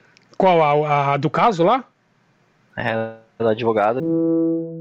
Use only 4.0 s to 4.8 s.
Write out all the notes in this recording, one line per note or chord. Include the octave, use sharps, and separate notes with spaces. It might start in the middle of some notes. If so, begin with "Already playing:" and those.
Already playing: E3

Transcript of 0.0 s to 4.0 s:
Qual? A, a do caso lá? É, do advogado.